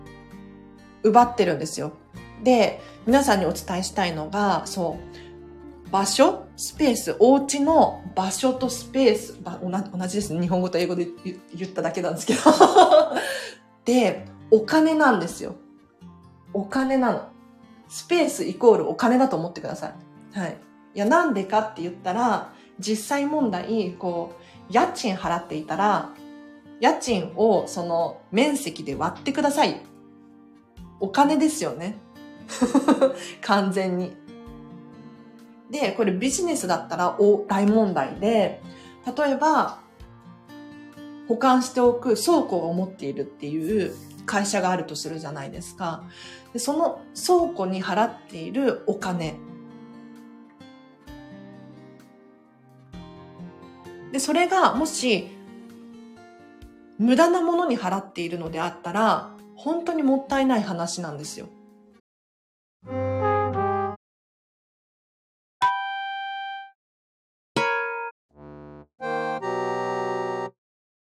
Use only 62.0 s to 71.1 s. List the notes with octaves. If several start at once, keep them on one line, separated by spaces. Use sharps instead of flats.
G2 C4
G#4
G#3 G4
G5 B5
A#4 C#5 A#5 B5 F6 D#7
D2
D#3 A#3 C5 G5
B2 F#3 G4 A#5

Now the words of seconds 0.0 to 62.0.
奪ってるんですよ。で、皆さんにお伝えしたいのが、そう、場所、スペース、お家の場所とスペース、同じですね。日本語と英語で言っただけなんですけど。で、お金なんですよ。お金なの。スペースイコールお金だと思ってください。はい。いや、なんでかって言ったら、実際問題、こう、家賃払っていたら、家賃をその面積で割ってください。お金ですよね。完全に。で、これビジネスだったら大問題で、例えば、保管しておく倉庫を持っているっていう会社があるとするじゃないですか。でその倉庫に払っているお金。で、それがもし無駄なものに払っているのであったら、本当にもったいない話なんですよ。